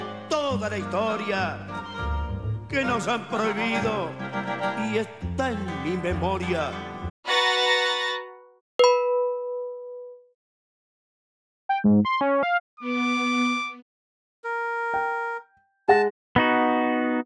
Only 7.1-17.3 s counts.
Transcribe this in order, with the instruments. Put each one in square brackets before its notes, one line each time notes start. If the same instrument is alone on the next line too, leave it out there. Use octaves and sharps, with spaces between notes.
[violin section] F#4 B4 F#5 A#5 A6 A#6
[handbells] B4 B5
[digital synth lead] G5
G#2
C6
C#4
F5
[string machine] B3 [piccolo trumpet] D6
[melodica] A#4
[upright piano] G5
[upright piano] G#3 F#5 A#6 [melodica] A5
[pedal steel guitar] B3 D#4 F#4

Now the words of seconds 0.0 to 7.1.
toda la historia que nos han prohibido. Y está en mi memoria.